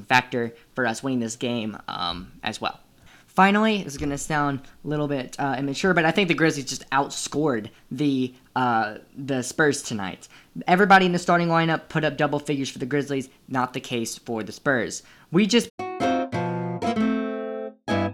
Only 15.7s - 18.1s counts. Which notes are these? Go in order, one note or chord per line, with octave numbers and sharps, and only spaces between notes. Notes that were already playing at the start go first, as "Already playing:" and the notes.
F#4
C4 D#4 F4 F#4 A#4 C5
B2 F3
A#3 B3 E4 F4 A#4
A3 C4
G2 B3 E4 D#5 G#5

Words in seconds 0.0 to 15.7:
factor for us winning this game um, as well. Finally, this is going to sound a little bit uh, immature, but I think the Grizzlies just outscored the uh, the Spurs tonight. Everybody in the starting lineup put up double figures for the Grizzlies, not the case for the Spurs. We just